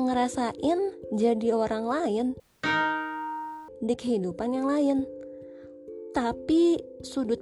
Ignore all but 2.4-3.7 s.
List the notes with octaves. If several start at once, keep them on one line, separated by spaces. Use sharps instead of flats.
D#4 A#4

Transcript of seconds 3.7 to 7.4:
di kehidupan yang lain. Tapi sudut